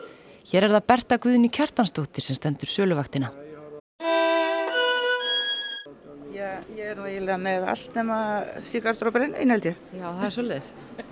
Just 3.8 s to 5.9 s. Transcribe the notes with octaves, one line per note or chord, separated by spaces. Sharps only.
E4 G4
B4 F#6
G#6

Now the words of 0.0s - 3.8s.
Hér er það Berta Guðni Kjartansdóttir sem stendur söluvaktina.